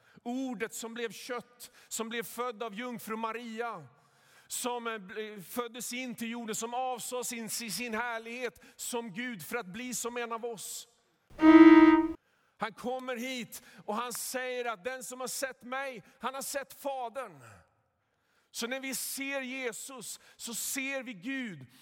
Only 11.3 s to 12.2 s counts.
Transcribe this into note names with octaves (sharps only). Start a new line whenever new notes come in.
D#4 E4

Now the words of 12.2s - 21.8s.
Han kommer hit och han säger att den som har sett mig, han har sett Fadern. Så när vi ser Jesus så ser vi Gud.